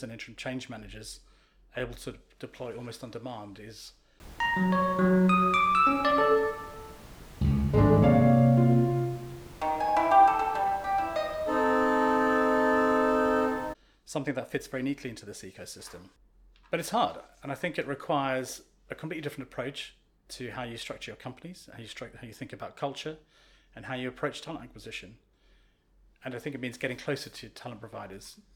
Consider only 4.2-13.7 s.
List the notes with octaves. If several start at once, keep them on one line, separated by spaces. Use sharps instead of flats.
A#5
F#3
C#5
F#3
D#6
D6
E6
C#4
D5
A4
C#2 C#3
G#1 G2 F3 G#3 A3 D4
C3 A#3 C4 C#5 D5 F5
F4
D#3
G#5
E4
G4
A4
A4
G3
G4
E4
D#5
C4 D#4 A4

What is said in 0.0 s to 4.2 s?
and interim change managers able to deploy almost on demand, is